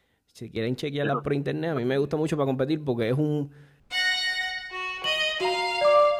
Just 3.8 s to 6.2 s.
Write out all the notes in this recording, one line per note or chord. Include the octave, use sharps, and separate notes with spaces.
F#5 A#6
F#4
D#5 F#7
F#4 F5 A#5
D5 D6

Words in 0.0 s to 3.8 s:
Si quieren chequearlas por internet, a mí me gusta mucho para competir porque es un,